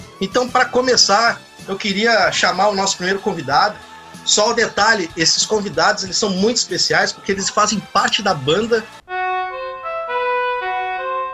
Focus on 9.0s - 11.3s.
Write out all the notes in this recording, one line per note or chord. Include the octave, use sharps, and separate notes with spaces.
F#4
C5
E5
B4
F#4
C5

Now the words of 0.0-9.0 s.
Então, para começar, eu queria chamar o nosso primeiro convidado. Só o detalhe, esses convidados eles são muito especiais porque eles fazem parte da banda